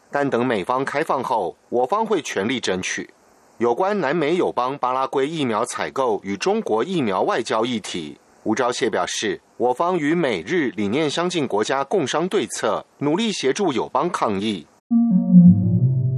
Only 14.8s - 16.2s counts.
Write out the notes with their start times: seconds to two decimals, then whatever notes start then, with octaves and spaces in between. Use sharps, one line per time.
14.90 A#3
15.11 F#3
15.31 F3
15.47 G#2
15.62 A#2
15.78 C3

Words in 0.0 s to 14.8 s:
但等美方开放后，我方会全力争取。有关南美友邦巴拉圭疫苗采购与中国疫苗外交议题，吴钊燮表示，我方与美日理念相近国家共商对策，努力协助友邦抗疫。